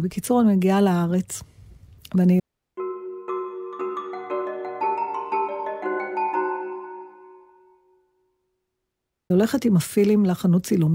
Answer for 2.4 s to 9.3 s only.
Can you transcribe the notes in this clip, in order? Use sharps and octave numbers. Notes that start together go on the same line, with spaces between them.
F#4 A#4
F#4 A#4 D6
D6
D4 F#4 A#4 D#6
D6
F#5
D4 F#4 A#4 D5
D#5
F#5
D4 G4 A#4 A5
A#5
C6
D4 G4 A#4 A5
D5
D#5
D#4 F#4 C5 F#5
G5
A5
D#4 F#4 C5 A#5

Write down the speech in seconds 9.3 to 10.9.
הולכת עם הפילים לחנות צילום